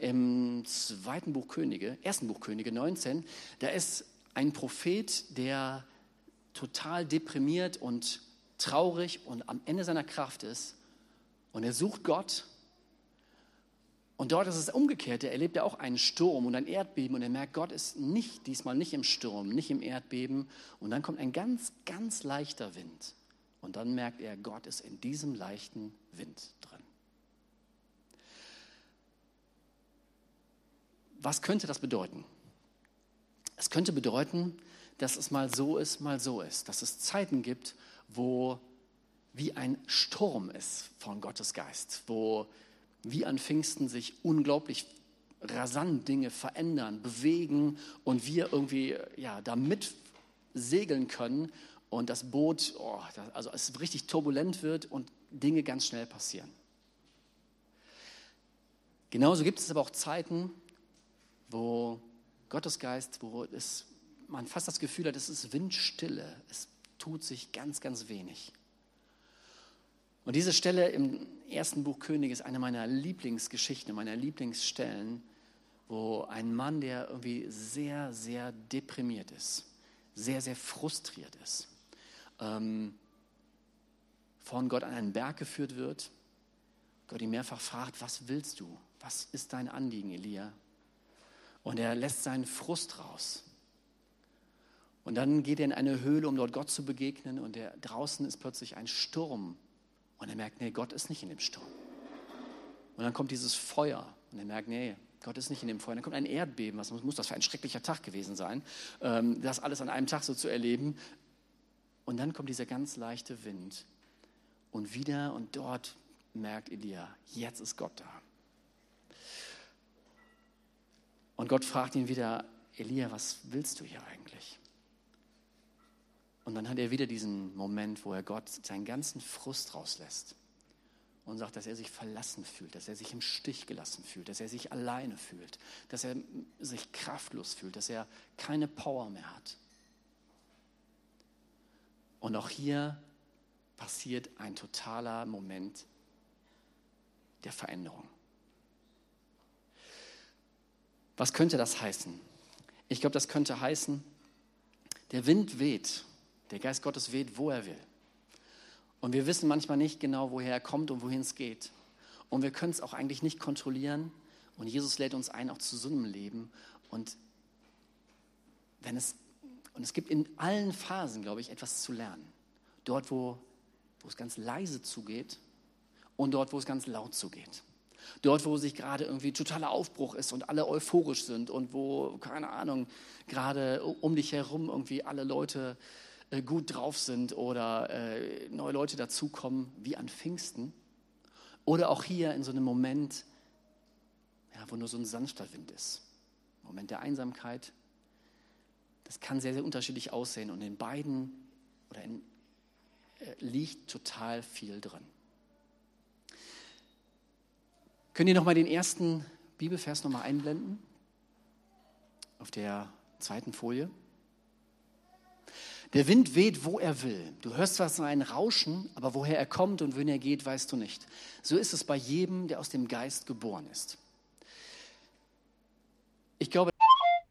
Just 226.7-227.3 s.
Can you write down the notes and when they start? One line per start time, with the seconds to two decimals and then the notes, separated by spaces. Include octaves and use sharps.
226.80 A5
226.87 C6
226.94 C#6
227.01 F5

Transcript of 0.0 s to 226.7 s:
im zweiten Buch Könige, ersten Buch Könige 19. Da ist ein Prophet, der total deprimiert und traurig und am Ende seiner Kraft ist. Und er sucht Gott. Und dort ist es umgekehrt. Er erlebt ja auch einen Sturm und ein Erdbeben. Und er merkt, Gott ist nicht, diesmal nicht im Sturm, nicht im Erdbeben. Und dann kommt ein ganz, ganz leichter Wind. Und dann merkt er, Gott ist in diesem leichten Wind drin. Was könnte das bedeuten? Es könnte bedeuten, dass es mal so ist, mal so ist, dass es Zeiten gibt, wo wie ein Sturm ist von Gottes Geist, wo wie an Pfingsten sich unglaublich rasant Dinge verändern, bewegen und wir irgendwie ja, da segeln können und das Boot, oh, also es richtig turbulent wird und Dinge ganz schnell passieren. Genauso gibt es aber auch Zeiten, wo Gottes Geist, wo es, man fast das Gefühl hat, es ist Windstille, es tut sich ganz, ganz wenig. Und diese Stelle im ersten Buch König ist eine meiner Lieblingsgeschichten, meiner Lieblingsstellen, wo ein Mann, der irgendwie sehr, sehr deprimiert ist, sehr, sehr frustriert ist, ähm, von Gott an einen Berg geführt wird. Gott ihn mehrfach fragt, was willst du? Was ist dein Anliegen, Elia? Und er lässt seinen Frust raus. Und dann geht er in eine Höhle, um dort Gott zu begegnen. Und der, draußen ist plötzlich ein Sturm. Und er merkt, nee, Gott ist nicht in dem Sturm. Und dann kommt dieses Feuer und er merkt, nee, Gott ist nicht in dem Feuer. Dann kommt ein Erdbeben. Was muss das für ein schrecklicher Tag gewesen sein, ähm, das alles an einem Tag so zu erleben. Und dann kommt dieser ganz leichte Wind. Und wieder und dort merkt Elia, jetzt ist Gott da. Und Gott fragt ihn wieder, Elia, was willst du hier eigentlich? Und dann hat er wieder diesen Moment, wo er Gott seinen ganzen Frust rauslässt und sagt, dass er sich verlassen fühlt, dass er sich im Stich gelassen fühlt, dass er sich alleine fühlt, dass er sich kraftlos fühlt, dass er keine Power mehr hat. Und auch hier passiert ein totaler Moment der Veränderung. Was könnte das heißen? Ich glaube, das könnte heißen, der Wind weht, der Geist Gottes weht, wo er will. Und wir wissen manchmal nicht genau, woher er kommt und wohin es geht. Und wir können es auch eigentlich nicht kontrollieren. Und Jesus lädt uns ein, auch zu so einem Leben. Und wenn es, und es gibt in allen Phasen, glaube ich, etwas zu lernen. Dort, wo, wo es ganz leise zugeht und dort, wo es ganz laut zugeht. Dort, wo sich gerade irgendwie totaler Aufbruch ist und alle euphorisch sind und wo, keine Ahnung, gerade um dich herum irgendwie alle Leute äh, gut drauf sind oder äh, neue Leute dazukommen, wie an Pfingsten. Oder auch hier in so einem Moment, ja, wo nur so ein sanfter Wind ist. Moment der Einsamkeit. Das kann sehr, sehr unterschiedlich aussehen und in beiden oder in, äh, liegt total viel drin. Könnt ihr nochmal den ersten Bibelvers nochmal einblenden? Auf der zweiten Folie. Der Wind weht, wo er will. Du hörst zwar sein Rauschen, aber woher er kommt und wohin er geht, weißt du nicht. So ist es bei jedem, der aus dem Geist geboren ist. Ich glaube,